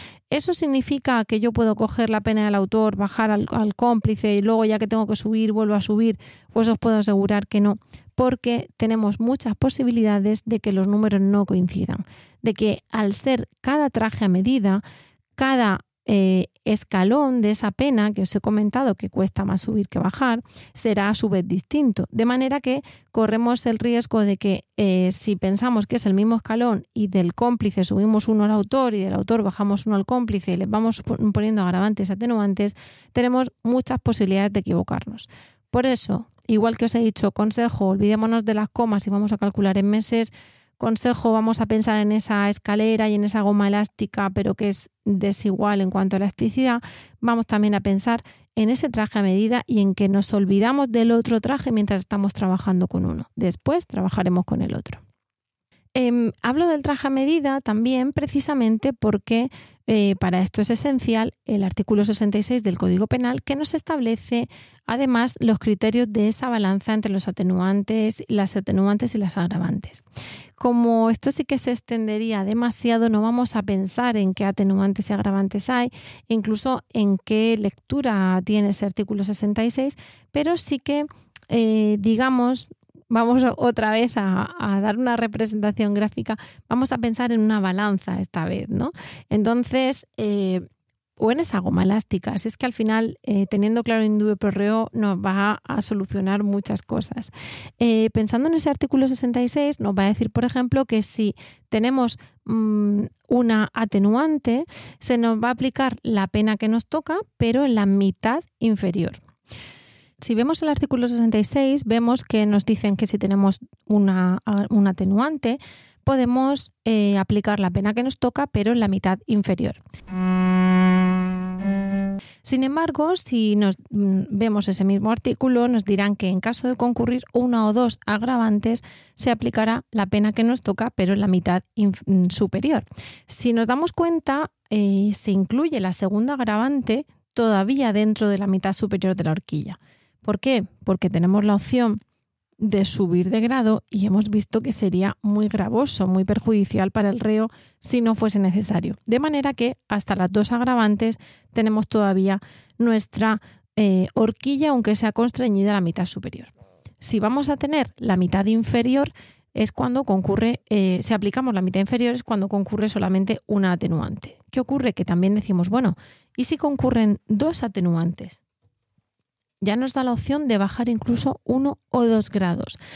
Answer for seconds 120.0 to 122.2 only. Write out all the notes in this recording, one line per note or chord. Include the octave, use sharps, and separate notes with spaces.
F#3
G3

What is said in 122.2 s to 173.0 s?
Sin embargo, si nos mm, vemos ese mismo artículo, nos dirán que en caso de concurrir una o dos agravantes, se aplicará la pena que nos toca, pero en la mitad mm, superior. Si nos damos cuenta, eh, se incluye la segunda agravante todavía dentro de la mitad superior de la horquilla. ¿Por qué? Porque tenemos la opción de subir de grado y hemos visto que sería muy gravoso, muy perjudicial para el reo si no fuese necesario. De manera que hasta las dos agravantes tenemos todavía nuestra eh, horquilla, aunque sea constreñida a la mitad superior. Si vamos a tener la mitad inferior, es cuando concurre, eh, si aplicamos la mitad inferior es cuando concurre solamente una atenuante. ¿Qué ocurre? Que también decimos, bueno, ¿y si concurren dos atenuantes? Ya nos da la opción de bajar incluso uno o dos grados